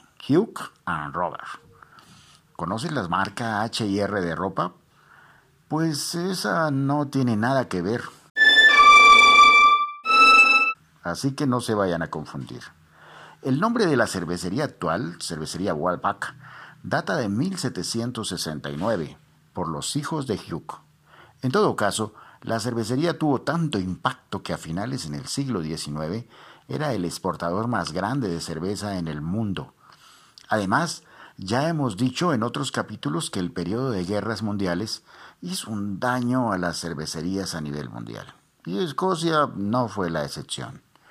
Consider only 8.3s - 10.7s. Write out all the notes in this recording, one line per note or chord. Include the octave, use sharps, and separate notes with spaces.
A6
D6
E6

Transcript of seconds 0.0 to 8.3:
Hugh and Robert. ¿Conoces las marcas H y R de ropa? Pues esa no tiene nada que ver,